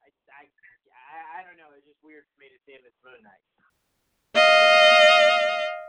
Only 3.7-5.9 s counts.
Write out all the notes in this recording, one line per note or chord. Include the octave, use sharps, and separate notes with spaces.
D#5 F5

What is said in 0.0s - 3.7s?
I, I, I, I don't know. It's just weird for me to see him as Moon Knight.